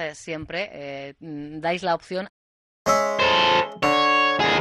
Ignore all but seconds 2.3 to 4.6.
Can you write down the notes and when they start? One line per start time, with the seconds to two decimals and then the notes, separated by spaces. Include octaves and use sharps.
2.86 G#3 C#4 E5
3.19 A4 C5
3.83 D3 C#5
4.40 D#2 G#4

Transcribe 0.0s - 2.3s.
eh, siempre eh, dais la opción